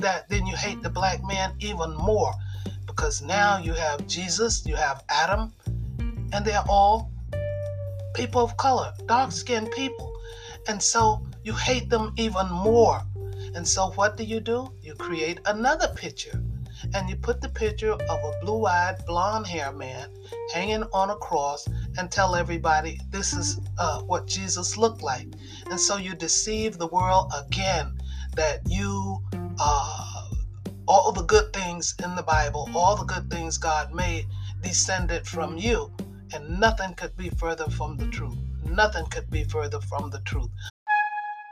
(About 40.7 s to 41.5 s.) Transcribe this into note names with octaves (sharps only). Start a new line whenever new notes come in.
G#5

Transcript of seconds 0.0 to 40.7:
that, then you hate the black man even more because now you have Jesus, you have Adam, and they're all people of color, dark skinned people. And so you hate them even more. And so what do you do? You create another picture. And you put the picture of a blue eyed, blonde haired man hanging on a cross and tell everybody this is uh, what Jesus looked like. And so you deceive the world again that you, uh, all the good things in the Bible, all the good things God made descended from you. And nothing could be further from the truth. Nothing could be further from the truth.